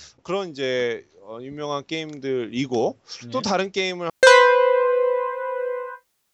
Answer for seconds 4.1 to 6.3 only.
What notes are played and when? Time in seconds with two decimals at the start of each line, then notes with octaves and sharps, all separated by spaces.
4.23 B4 C5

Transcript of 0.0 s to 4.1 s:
그런 이제 어, 유명한 게임들이고 또 예. 다른 게임을